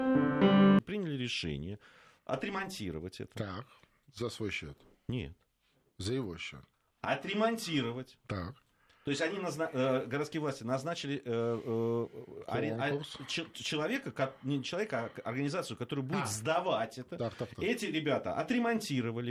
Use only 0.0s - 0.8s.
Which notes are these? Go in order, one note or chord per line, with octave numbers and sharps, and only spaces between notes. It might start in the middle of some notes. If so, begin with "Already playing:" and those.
Already playing: C4
D3
G3